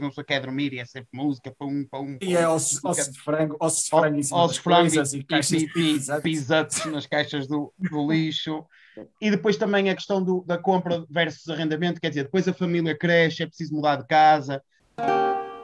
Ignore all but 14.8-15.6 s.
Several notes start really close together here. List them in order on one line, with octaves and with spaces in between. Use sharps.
A#3 C#4 G4